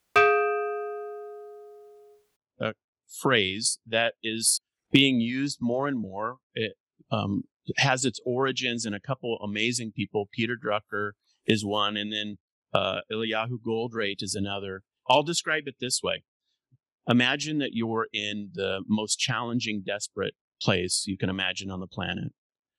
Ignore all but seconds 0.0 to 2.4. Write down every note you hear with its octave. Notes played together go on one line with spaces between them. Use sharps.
G#4 F5 D#6 G6 D7 E7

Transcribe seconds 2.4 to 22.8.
uh, phrase that is being used more and more. It um, has its origins in a couple amazing people, Peter Drucker is one, and then uh, Eliyahu Goldratt is another. I'll describe it this way. Imagine that you're in the most challenging, desperate place you can imagine on the planet.